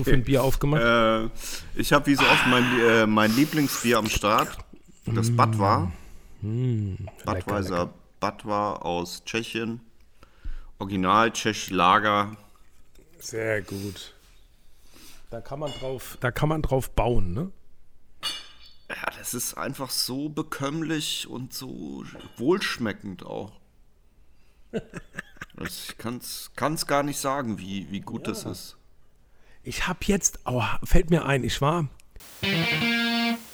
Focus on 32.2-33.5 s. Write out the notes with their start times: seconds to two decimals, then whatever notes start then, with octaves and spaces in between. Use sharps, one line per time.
32.44 G3
32.53 E3
32.62 A#3
32.72 D#3
32.81 A#3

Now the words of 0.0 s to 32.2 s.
für ein Bier aufgemacht? äh, ich habe wie so oft mein, äh, mein Lieblingsbier am Start. Das Batwa. Budweiser Batwa aus Tschechien. Original Tschech Lager. Sehr gut. Da kann man drauf, da kann man drauf bauen, ne? das ist einfach so bekömmlich und so wohlschmeckend auch. Also ich kann es gar nicht sagen, wie, wie gut das ist. Ich habe jetzt, oh, fällt mir ein, ich war,